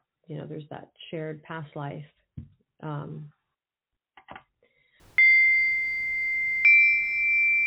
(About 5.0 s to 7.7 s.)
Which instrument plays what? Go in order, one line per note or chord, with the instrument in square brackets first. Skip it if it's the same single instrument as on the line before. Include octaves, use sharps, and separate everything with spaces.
[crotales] C7
D7